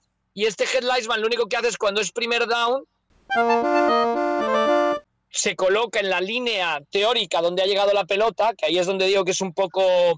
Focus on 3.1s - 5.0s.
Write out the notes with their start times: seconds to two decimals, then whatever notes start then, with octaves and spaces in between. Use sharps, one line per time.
3.30 G5
3.36 A#3 F5
3.49 A5
3.62 D4 F4
3.74 A5
3.88 A#3 D#5
4.14 D4 F4
4.40 A3 D5
4.47 C5
4.53 D5
4.66 D4 F4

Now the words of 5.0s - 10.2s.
se coloca en la línea teórica donde ha llegado la pelota, que ahí es donde digo que es un poco,